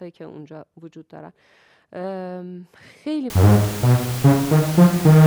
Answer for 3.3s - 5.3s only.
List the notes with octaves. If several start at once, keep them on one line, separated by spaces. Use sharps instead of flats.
F#2
G#2
B2
C#3
D#3
F3
D#3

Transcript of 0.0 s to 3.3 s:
هایی که اونجا وجود دارن. خیلی